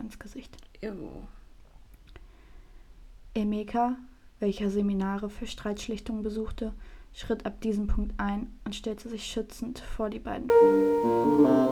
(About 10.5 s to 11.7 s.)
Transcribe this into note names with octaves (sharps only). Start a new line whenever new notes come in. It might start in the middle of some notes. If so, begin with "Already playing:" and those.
Already playing: A#4
G2
A#2
D3
D3
C3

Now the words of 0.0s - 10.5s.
ins Gesicht. Ew. Emeka, welcher Seminare für Streitschlichtung besuchte, schritt ab diesem Punkt ein und stellte sich schützend vor die beiden